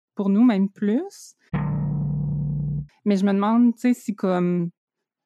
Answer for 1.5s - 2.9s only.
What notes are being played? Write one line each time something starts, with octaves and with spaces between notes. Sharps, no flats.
A#1 D3 F#3 G#3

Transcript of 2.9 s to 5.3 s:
Mais je me demande, tu sais, si comme